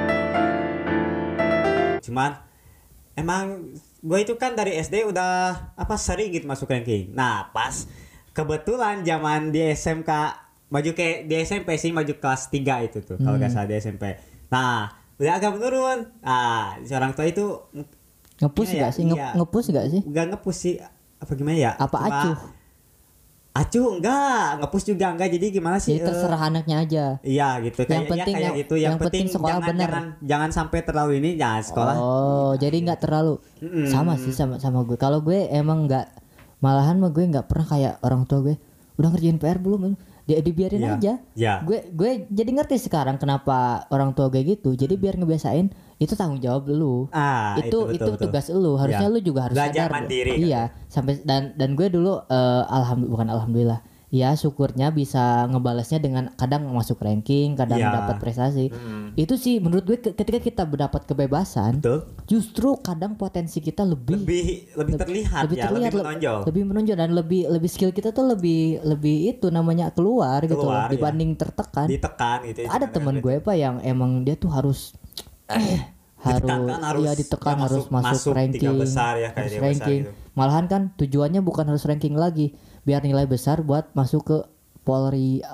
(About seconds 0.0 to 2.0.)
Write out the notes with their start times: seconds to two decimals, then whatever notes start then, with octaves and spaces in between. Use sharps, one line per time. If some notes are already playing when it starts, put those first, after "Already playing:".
Already playing: F2 E3 A3 D4 D5
0.09 E5
0.34 F2 E3 A3 D4 F5
0.86 F2 E3 A3 D4
1.39 F2 E3 A3 D4 E5
1.51 E5
1.64 G4
1.77 F4